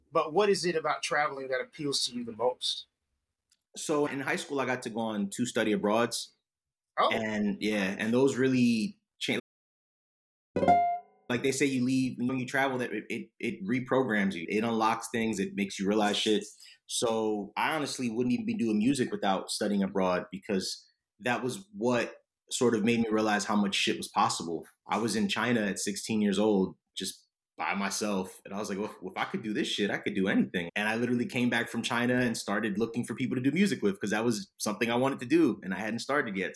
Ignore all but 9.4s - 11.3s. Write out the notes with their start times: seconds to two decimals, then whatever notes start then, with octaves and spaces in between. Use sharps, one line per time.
10.56 B4
10.62 C5
10.68 F5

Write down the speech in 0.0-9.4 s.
but what is it about traveling that appeals to you the most? So in high school, I got to go on two study abroads. Oh. And yeah, and those really change.